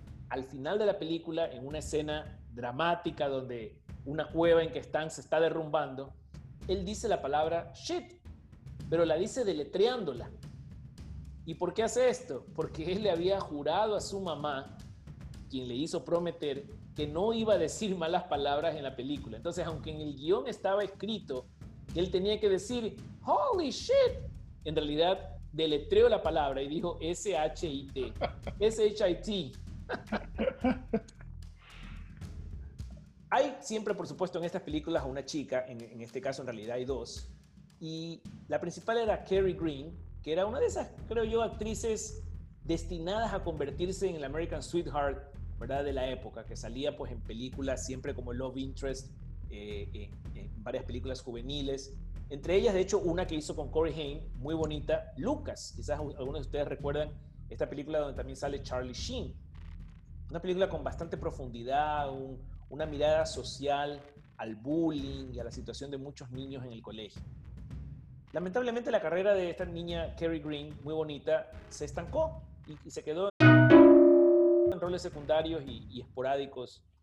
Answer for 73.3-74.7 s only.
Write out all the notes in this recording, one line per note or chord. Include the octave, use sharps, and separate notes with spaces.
B2 D#4 E5 F#6
C#4 E4 F4 D5 D#5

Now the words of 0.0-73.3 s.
al final de la película, en una escena dramática donde una cueva en que están se está derrumbando, él dice la palabra shit, pero la dice deletreándola. ¿Y por qué hace esto? Porque él le había jurado a su mamá quien le hizo prometer que no iba a decir malas palabras en la película. Entonces, aunque en el guion estaba escrito que él tenía que decir, holy shit, en realidad deletreó la palabra y dijo S-H-I-T. S-H-I-T. hay siempre, por supuesto, en estas películas una chica, en, este caso en realidad hay dos, y la principal era Carrie Green, que era una de esas, creo yo, actrices destinadas a convertirse en el American Sweetheart ¿verdad? De la época, que salía pues en películas siempre como Love Interest, eh, en, varias películas juveniles. Entre ellas, de hecho, una que hizo con Corey Haim, muy bonita, Lucas. Quizás algunos de ustedes recuerdan esta película donde también sale Charlie Sheen. Una película con bastante profundidad, una mirada social al bullying y a la situación de muchos niños en el colegio. Lamentablemente la carrera de esta niña Carrie Green, muy bonita, se estancó y, se quedó